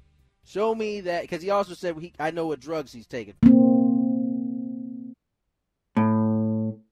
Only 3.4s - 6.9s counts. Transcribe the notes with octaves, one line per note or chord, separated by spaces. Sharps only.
A#3 C4
A2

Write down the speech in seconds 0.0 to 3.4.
Show me that because he also said he, I know what drugs he's taking.